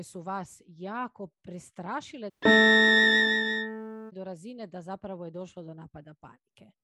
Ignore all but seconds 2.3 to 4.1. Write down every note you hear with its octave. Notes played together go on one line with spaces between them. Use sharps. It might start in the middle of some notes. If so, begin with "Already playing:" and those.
A3 A6 A#6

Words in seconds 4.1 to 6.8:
do razine da zapravo je došlo do napada panike?